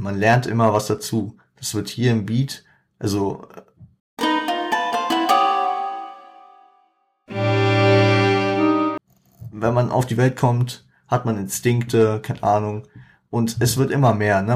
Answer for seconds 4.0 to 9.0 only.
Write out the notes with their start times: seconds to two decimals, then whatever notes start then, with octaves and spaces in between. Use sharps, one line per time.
4.19 D#4 B4 A#5
4.48 F4
4.72 B4 A5
4.93 C5 F5
5.10 E4 F#5
5.29 G4 C#5 F#5 D#6
7.32 A2 G3 D4 G4
8.55 D#4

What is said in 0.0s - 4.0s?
Man lernt immer was dazu. Das wird hier im Beat, also